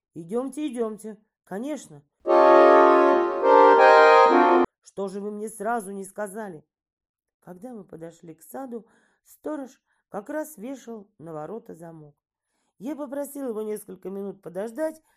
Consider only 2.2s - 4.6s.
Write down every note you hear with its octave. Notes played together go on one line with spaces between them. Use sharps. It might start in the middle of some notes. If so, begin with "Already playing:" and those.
C#4 F4 G4 A4 C#5 D#5
D4 G4 A#4 C5
A#4 C5 D#5 G5 G#5
C4 D4 F4 F#4 A4